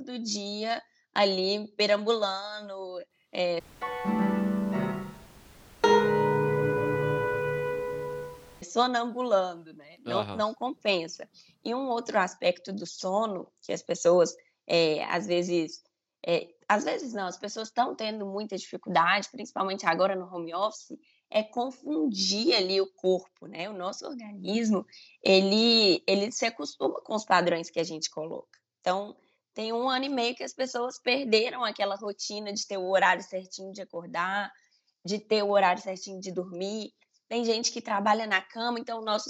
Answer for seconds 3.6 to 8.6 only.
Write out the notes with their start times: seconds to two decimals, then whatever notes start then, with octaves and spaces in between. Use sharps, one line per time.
3.81 B4 F#5 A5 C#6
4.04 G3 A3 D4 E4
4.18 E2 G3
4.72 A2 C3 D#3 F#4 E5 A#5
5.84 A1 A#2 D3 G#3 A#4 B4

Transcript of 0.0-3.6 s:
do dia ali perambulando, é,